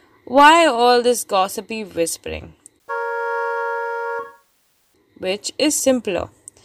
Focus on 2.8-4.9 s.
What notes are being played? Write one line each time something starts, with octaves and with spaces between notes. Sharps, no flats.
A#4 C#5